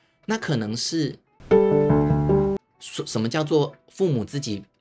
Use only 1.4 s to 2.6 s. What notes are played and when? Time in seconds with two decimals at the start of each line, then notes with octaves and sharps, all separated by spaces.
1.51 G3 A4
1.71 D3
1.90 D2
2.10 D2
2.29 G3